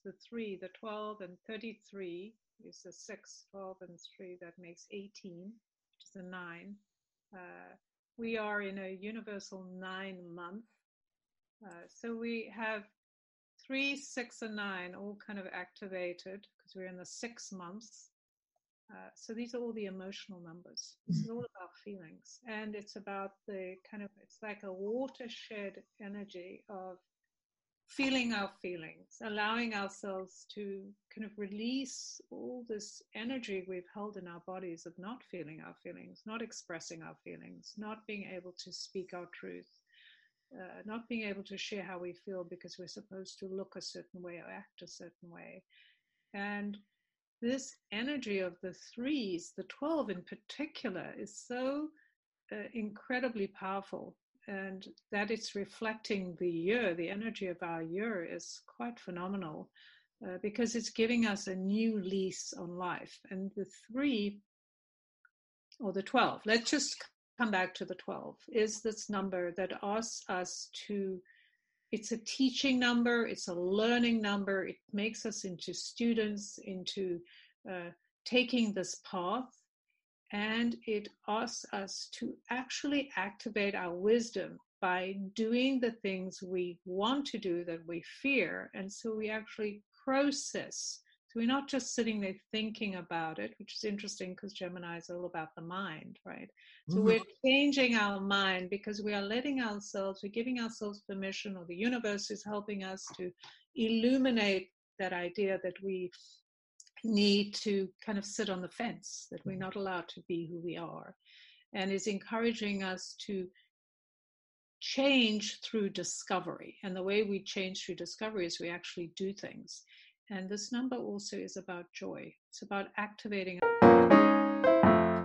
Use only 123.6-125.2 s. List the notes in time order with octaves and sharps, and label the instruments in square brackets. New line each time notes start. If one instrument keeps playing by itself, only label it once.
[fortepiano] A#4
F2 A#2 A#3 B3 C#4
G#3 C#4 D#4 G#4
E4 C5
F2 A3